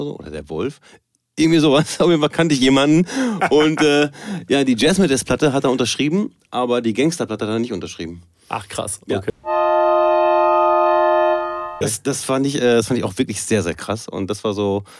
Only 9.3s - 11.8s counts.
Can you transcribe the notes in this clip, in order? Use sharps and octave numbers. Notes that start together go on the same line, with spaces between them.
F4 D#5 A5